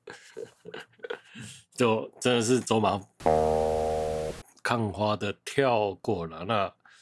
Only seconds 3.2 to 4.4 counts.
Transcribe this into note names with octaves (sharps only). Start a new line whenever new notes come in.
D#2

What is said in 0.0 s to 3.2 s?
就真的是走马